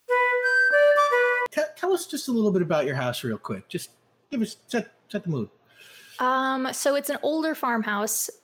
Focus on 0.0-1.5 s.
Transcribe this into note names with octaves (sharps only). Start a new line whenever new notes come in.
B4
G6
D5
D6
B4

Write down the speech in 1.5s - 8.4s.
Te- tell us just a little bit about your house, real quick. Just give us set set the mood. Um, so it's an older farmhouse.